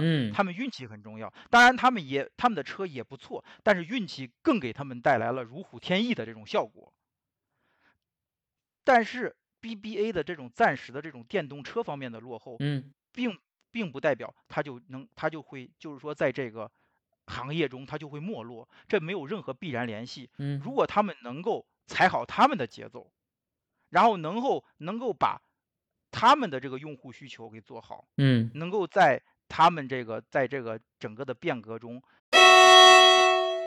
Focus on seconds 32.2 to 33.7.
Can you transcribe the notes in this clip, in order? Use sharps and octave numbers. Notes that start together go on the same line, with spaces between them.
F#4 E5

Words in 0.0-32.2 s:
嗯，他们运气很重要，当然他们也他们的车也不错，但是运气更给他们带来了如虎添翼的这种效果。但是 BBA 的这种暂时的这种电动车方面的落后，嗯并 并不代表它就能它就会就是说在这个行业中它就会没落，这没有任何必然联系。嗯，如果他们能够踩好他们的节奏，然后能够能够把他们的这个用户需求给做好，嗯能够在他们这个在这个整个的变革中，